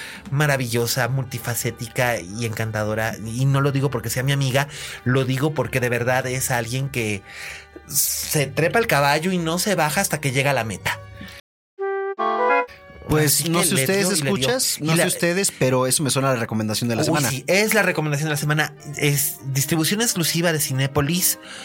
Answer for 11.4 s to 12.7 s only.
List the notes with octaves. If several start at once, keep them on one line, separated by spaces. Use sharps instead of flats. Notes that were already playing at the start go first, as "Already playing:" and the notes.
G4
A3 F4 G4 C#6
B4
C#4 F5 G#5